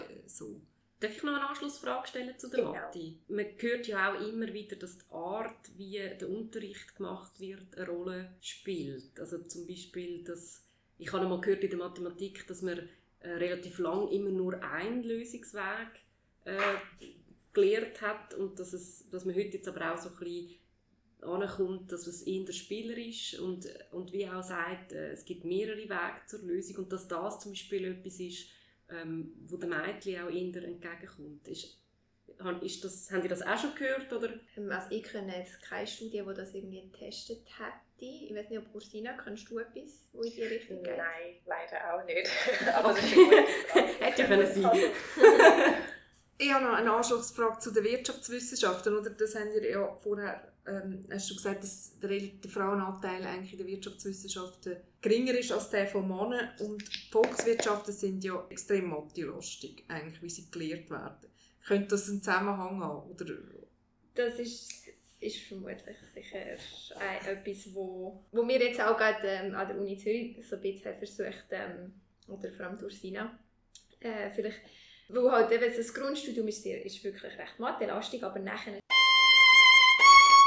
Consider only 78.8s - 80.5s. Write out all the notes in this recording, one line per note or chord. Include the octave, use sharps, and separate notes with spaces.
C6
C#6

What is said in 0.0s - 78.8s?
äh, so. Darf ich noch eine Anschlussfrage stellen zu der genau. Mathe? Man hört ja auch immer wieder, dass die Art, wie der Unterricht gemacht wird, eine Rolle spielt. Also zum Beispiel, dass ich habe einmal gehört in der Mathematik, dass man äh, relativ lang immer nur einen Lösungsweg äh, gelehrt hat und dass, es, dass man heute jetzt aber auch so ein bisschen ankommt, dass es eher der Spieler ist und, und wie auch sagt, äh, es gibt mehrere Wege zur Lösung und dass das zum Beispiel etwas ist, ähm, wo den Mädchen auch eher entgegenkommt. Ist, ist das, haben Sie das auch schon gehört? Oder? Ähm, also ich kenne jetzt keine Studie, die das irgendwie getestet hätte. Ich weiß nicht, ob Ursina, kannst du etwas, wo in die Richtung geht? Nein, leider auch nicht. Aber okay. Hätte ja können sein. Ich habe noch eine Anschlussfrage zu den Wirtschaftswissenschaften. Oder? Das haben wir ja vorher ähm, hast du gesagt, dass der, der Frauenanteil eigentlich in den Wirtschaftswissenschaften geringer ist als der von Männern. Und Volkswirtschaften sind ja extrem mathe-lastig, eigentlich, wie sie gelehrt werden. Könnte das einen Zusammenhang haben? Oder? Das ist, ist vermutlich sicher etwas, wo, wo wir jetzt auch gerade ähm, an der Uni Zürich so ein bisschen versucht, ähm, oder vor allem durch Sina, äh, vielleicht weil halt eben das Grundstudium ist, ist wirklich recht mathelastig, aber nachher